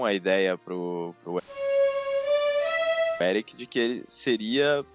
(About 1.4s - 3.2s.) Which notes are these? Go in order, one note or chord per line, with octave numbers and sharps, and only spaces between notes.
C#5
D5
E5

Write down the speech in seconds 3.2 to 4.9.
Eric de que ele seria